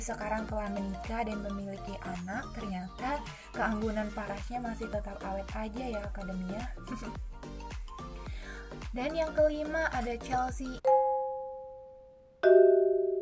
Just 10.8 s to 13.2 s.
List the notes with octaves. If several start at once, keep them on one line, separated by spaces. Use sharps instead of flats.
C5 G#5
F#4 G4 D#5 E5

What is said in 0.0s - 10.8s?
sekarang telah menikah dan memiliki anak, ternyata keanggunan parasnya masih tetap awet aja ya akademia. dan yang kelima ada Chelsea